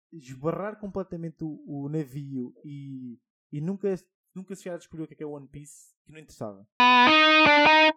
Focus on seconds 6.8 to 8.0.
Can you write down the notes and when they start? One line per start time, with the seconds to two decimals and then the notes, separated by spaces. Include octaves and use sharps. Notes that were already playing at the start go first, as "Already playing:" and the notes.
Already playing: B3
7.07 D#4
7.46 D4
7.66 D#4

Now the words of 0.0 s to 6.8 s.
esbarrar completamente o, o navio e, e nunca, nunca se chegar a descobrir o que é, que é One Piece, que não interessava.